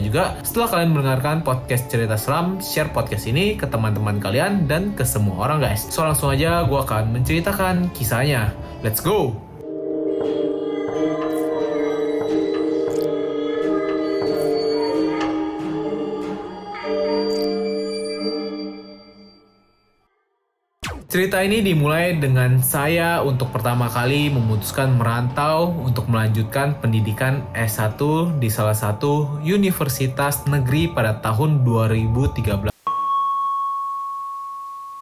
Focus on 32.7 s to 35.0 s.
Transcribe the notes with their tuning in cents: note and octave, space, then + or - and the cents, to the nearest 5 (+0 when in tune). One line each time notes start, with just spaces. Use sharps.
C#6 -10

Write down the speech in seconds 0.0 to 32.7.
juga setelah kalian mendengarkan podcast cerita seram, share podcast ini ke teman-teman kalian dan ke semua orang guys. So langsung aja gue akan menceritakan kisahnya. Let's go! Cerita ini dimulai dengan saya untuk pertama kali memutuskan merantau untuk melanjutkan pendidikan S1 di salah satu universitas negeri pada tahun 2013